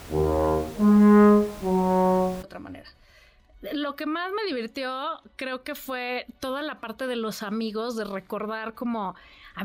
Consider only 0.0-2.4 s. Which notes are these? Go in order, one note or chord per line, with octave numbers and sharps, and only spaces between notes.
D#2
G#3
F#3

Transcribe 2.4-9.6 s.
otra manera. Lo que más me divirtió creo que fue toda la parte de los amigos, de recordar como, a